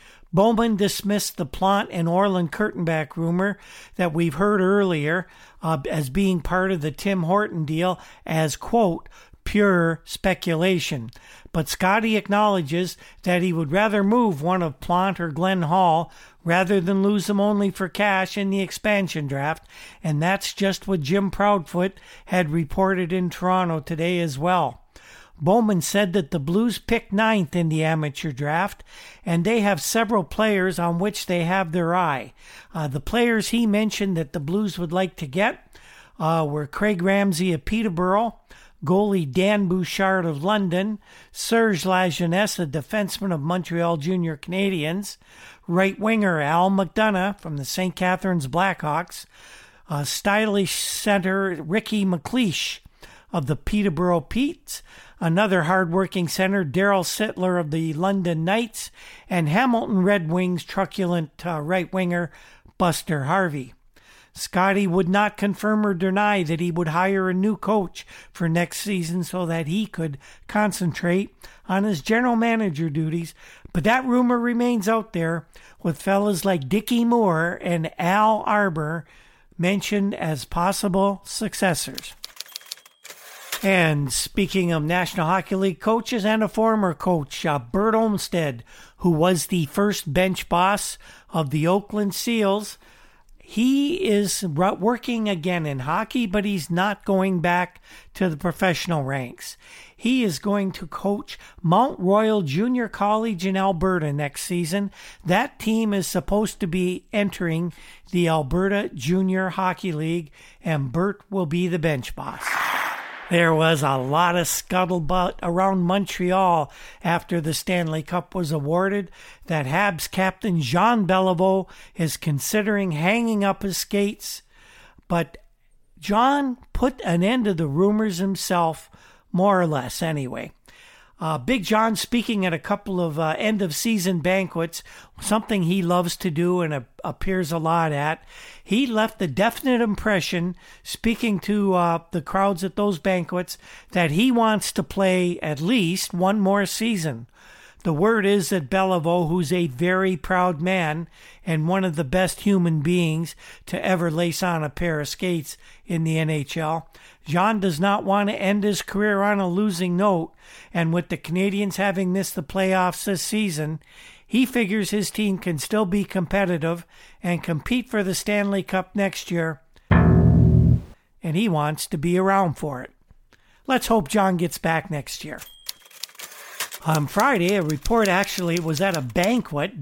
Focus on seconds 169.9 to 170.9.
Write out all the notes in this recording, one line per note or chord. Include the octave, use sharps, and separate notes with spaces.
E1 A#1 E2 B2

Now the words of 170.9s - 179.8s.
and he wants to be around for it. Let's hope John gets back next year. On Friday, a report actually was at a banquet.